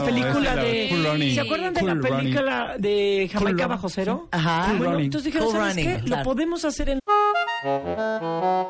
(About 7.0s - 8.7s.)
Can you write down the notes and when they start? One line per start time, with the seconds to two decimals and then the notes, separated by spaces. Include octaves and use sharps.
7.08 G#4
7.34 F5
7.47 A#5
7.64 C#3
7.82 F2
7.96 A3
8.20 E3
8.40 F#3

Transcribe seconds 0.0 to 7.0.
película la de... Cool Running. ¿Se acuerdan de Cool la Running. película de Jamaica Cool bajo cero? Ajá. Bueno, Running. entonces dijeron, ¿sabes Running, qué? claro. Lo podemos hacer en